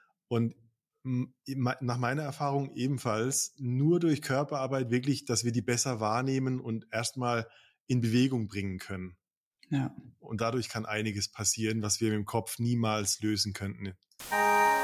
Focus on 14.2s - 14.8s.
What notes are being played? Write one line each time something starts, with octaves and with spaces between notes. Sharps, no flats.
G#3 G5 A#5
C#4